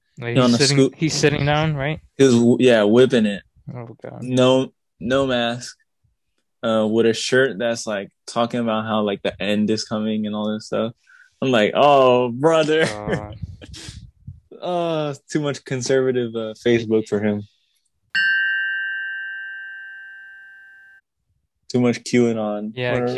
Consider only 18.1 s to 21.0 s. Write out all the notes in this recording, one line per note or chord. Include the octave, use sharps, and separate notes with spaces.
G6 A6 A#6 F7 F#7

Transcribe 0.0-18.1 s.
Like Yeah, on he's sitting, scoop. he's sitting down, right? He was yeah whipping it. Oh god. no no mask uh with a shirt that's like talking about how like the end is coming and all this stuff i'm like oh brother God. oh too much conservative uh, facebook for him